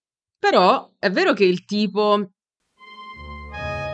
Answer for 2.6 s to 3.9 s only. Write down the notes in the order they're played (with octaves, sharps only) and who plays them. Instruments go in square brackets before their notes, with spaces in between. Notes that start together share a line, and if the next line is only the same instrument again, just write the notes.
[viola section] C6
[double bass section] D2
[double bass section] E2 G#2 C#3 [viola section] D#5 [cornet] G#5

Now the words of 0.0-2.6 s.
Però è vero che il tipo